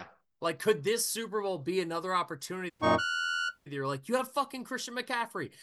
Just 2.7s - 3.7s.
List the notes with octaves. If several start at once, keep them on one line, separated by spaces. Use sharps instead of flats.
F#2 A#2 D#4 C#6
F6 F#6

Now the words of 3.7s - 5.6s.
that You're like, you have fucking Christian McCaffrey.